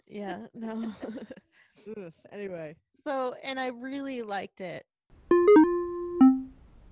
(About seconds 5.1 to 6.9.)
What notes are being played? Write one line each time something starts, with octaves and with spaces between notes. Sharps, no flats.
F4
G#4
D#4
F4
C4